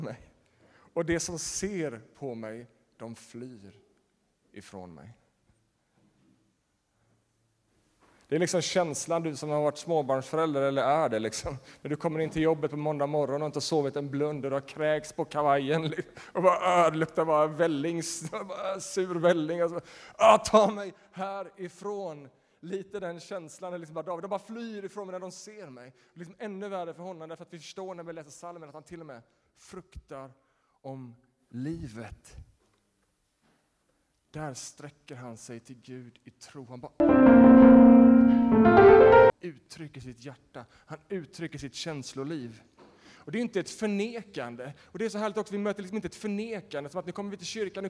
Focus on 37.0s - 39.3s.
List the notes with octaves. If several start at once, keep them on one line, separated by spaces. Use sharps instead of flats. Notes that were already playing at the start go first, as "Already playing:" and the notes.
Already playing: D4 E4
C4
A#3
C4
A#3
A3
F4
G4
A4
C5
A#4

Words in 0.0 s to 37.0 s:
mig. Och de som ser på mig, de flyr ifrån mig. Det är liksom känslan, du som har varit småbarnsförälder eller är det, liksom. när du kommer in till jobbet på måndag morgon och inte sovit en blund och du har kräks på kavajen liksom. och bara, äh, det luktar bara välling, bara äh, sur välling. Och så, ta mig härifrån! Lite den känslan, liksom bara, David, de bara flyr ifrån mig när de ser mig. Liksom ännu värre för honom, därför att vi förstår när vi läser salmen att han till och med fruktar om livet. Där sträcker han sig till Gud i tro. Han bara